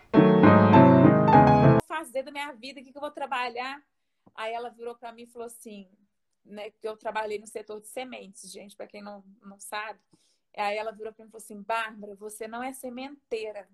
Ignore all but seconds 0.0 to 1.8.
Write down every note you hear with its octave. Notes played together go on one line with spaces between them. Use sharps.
D#3 F#3 A3
G#2 F#3 A3 D#4
C3 F#3 C4 E4 A5
D#3 G#3 D#4
A5
E2 C#3 G#3 G#5
G#5
C3 E3 A3 C4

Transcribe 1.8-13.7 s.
fazer da minha vida, o que, que eu vou trabalhar. Aí ela virou para mim e falou assim, né, que eu trabalhei no setor de sementes, gente, para quem não, não sabe. Aí ela virou para mim e falou assim, Bárbara, você não é sementeira,